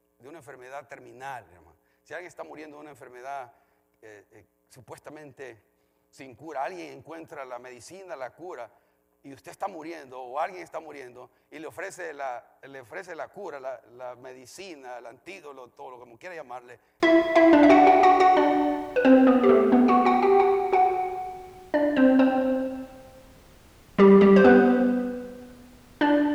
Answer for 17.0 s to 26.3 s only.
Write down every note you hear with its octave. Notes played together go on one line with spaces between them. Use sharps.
E4 E5
E4 E5
D4 D5
E5
F#4 F#5
F#4 F#5
F#4 F#5
F#4 F#5
D4 D5
B4
C4 C5
B3 B4
G4
A3 A4
B3 B4
F#4 F#5
F#4 F#5
G4 G5
F#4 F#5
F#4 F#5
D4 D5
C4 C5
C4 C5
G3 G4
G3 G4
C5
B3 B4
D4 D5